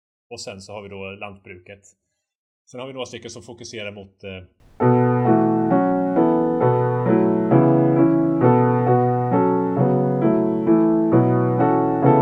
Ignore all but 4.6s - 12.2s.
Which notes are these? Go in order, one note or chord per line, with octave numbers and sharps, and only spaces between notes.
B2 B3 A4
E3 A3 F#4
F#3 C#4 F#4
E3 B3 E4 A4
B2 B3 A4
F#3 A3 E4
C#3 E3 B3 E4
E3 C#4 E4
B2 B3 A4
B2 B3 F#4
F#3 C#4 A4
C#3 F#3 B3
F#3 A3 E4
E3 A3 E4
B2 F#3 B3 E4
E3 C#4 F#4 A4
C#3 E3 B3 E4 A4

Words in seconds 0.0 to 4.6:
Och sen så har vi då lantbruket. Sen har vi några stycken som fokuserar mot eh,